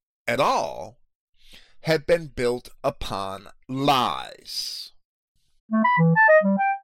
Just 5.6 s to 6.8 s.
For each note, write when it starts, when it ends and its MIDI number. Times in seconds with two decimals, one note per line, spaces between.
5.72 5.83 57
5.85 5.96 83
5.98 6.14 52
6.16 6.28 81
6.29 6.39 75
6.44 6.56 55
6.58 6.73 79